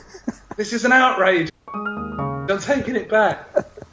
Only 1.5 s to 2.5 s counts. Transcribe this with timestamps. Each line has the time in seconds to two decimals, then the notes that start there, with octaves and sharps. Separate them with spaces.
1.68 C#6
1.74 G#3 D#6
1.85 F6
1.96 D#2 D#6
2.12 D#6
2.18 C#3 C#6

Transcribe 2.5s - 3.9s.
I'm taking it back.